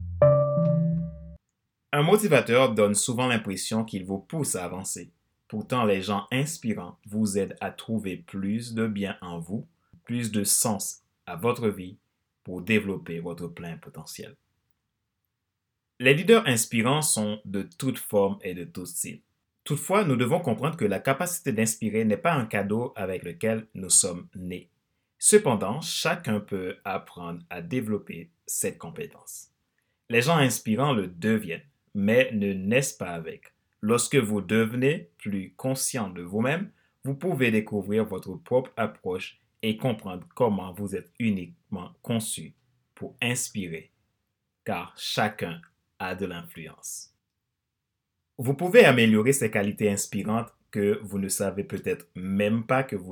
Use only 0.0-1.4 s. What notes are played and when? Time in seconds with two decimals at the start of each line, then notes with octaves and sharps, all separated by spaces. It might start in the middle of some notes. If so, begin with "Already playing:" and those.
Already playing: F2
0.22 C#3 D5
0.57 E3
0.92 C#2